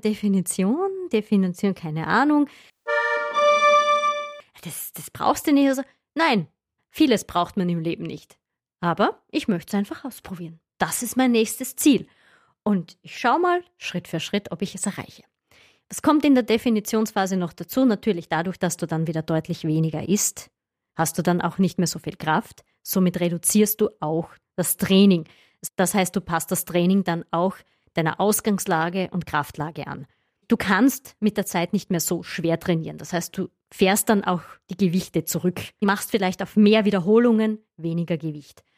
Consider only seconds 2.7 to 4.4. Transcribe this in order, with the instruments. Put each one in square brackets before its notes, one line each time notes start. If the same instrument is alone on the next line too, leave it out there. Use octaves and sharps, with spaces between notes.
[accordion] A#4 D5
[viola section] D5 [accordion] D6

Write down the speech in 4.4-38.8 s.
Das, das brauchst du nicht. Also, nein, vieles braucht man im Leben nicht. Aber ich möchte es einfach ausprobieren. Das ist mein nächstes Ziel. Und ich schaue mal Schritt für Schritt, ob ich es erreiche. Was kommt in der Definitionsphase noch dazu? Natürlich dadurch, dass du dann wieder deutlich weniger isst, hast du dann auch nicht mehr so viel Kraft. Somit reduzierst du auch das Training. Das heißt, du passt das Training dann auch deiner Ausgangslage und Kraftlage an. Du kannst mit der Zeit nicht mehr so schwer trainieren. Das heißt, du fährst dann auch die Gewichte zurück. Du machst vielleicht auf mehr Wiederholungen, weniger Gewicht.